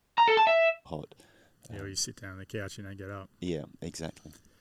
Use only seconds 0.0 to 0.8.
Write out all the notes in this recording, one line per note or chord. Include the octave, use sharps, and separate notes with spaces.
A#5
A4
A5
E5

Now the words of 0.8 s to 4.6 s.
hot. Yeah, um, you sit down on the couch and don't get up. Yeah, exactly.